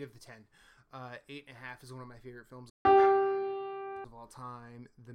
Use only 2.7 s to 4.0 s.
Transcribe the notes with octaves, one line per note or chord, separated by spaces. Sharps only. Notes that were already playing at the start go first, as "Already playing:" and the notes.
G4